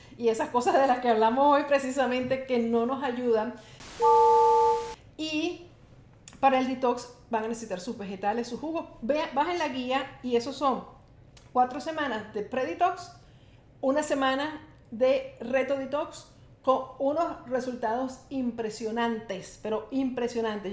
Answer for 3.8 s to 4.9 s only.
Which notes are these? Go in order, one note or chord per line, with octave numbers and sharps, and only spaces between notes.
A#4 A5 D6